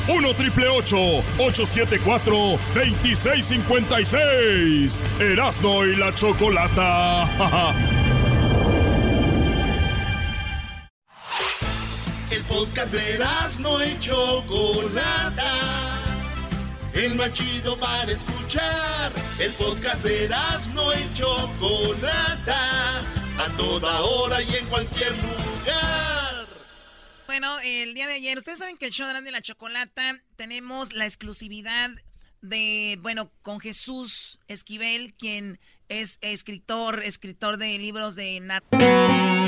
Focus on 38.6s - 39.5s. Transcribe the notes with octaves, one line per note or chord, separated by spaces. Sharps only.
C4
F#3 B3
C4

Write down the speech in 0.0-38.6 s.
1 triple 874 2656. Erasno y la chocolata. El podcast de no y Chocolata. El más chido para escuchar. El podcast de no y Chocolata. A toda hora y en cualquier lugar. Bueno, el día de ayer, ustedes saben que el show de la chocolata tenemos la exclusividad de, bueno, con Jesús Esquivel, quien es escritor, escritor de libros de